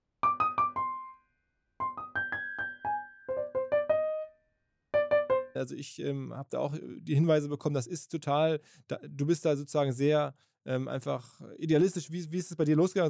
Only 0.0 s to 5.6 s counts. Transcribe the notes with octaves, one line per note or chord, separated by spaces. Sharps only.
D6
D#6
D6
C6
C6
D#6
G6
G#6
G6
G#5
C5
D5
C5
D5
D#5
D5
D5
C5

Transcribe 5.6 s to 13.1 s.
Also ich ähm, habe da auch die Hinweise bekommen, das ist total, da, du bist da sozusagen sehr ähm, einfach idealistisch. Wie, wie ist es bei dir losgegangen?